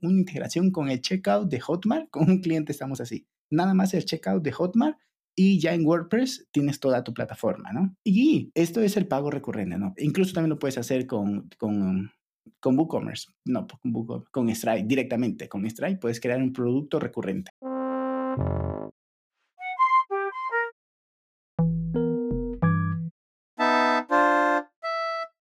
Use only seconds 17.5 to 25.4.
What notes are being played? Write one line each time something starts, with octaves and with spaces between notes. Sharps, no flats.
C4
G#1 F2 C3
F#5
C6
G4
C6
A#4
G#1 E3
B3 A#4
F1
G2 E3 D6 G#6
B3 D#4 E5 A5
D4 F4 C5
E5